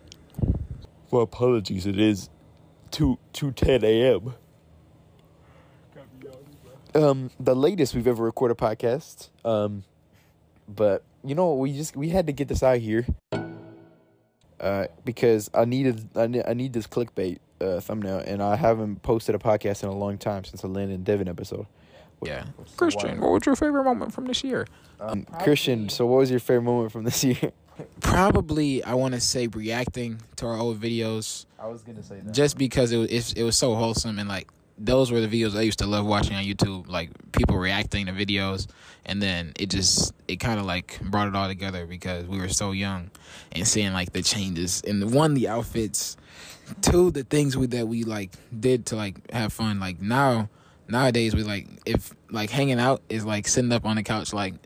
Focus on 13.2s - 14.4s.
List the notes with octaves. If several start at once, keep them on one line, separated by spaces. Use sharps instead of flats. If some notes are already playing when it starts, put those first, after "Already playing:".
A1 F#5